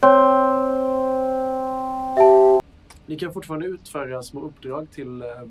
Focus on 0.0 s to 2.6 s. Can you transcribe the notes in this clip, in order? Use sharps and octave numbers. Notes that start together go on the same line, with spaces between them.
C4 C#5
G4 E5 A5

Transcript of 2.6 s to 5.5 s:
Ni kan fortfarande utföra små uppdrag till eh,